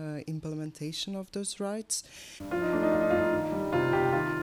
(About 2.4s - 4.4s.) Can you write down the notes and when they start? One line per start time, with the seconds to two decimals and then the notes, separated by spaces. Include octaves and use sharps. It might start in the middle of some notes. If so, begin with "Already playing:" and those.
Already playing: G2
2.51 F3 F4
2.62 D#4
2.73 A3 D4
2.83 D#4
2.92 G2 F4
3.01 D#4
3.10 G2 F4
3.19 D#4
3.32 D#3
3.52 G3
3.73 C3 F4
3.93 C3 G4
4.13 D#3 F4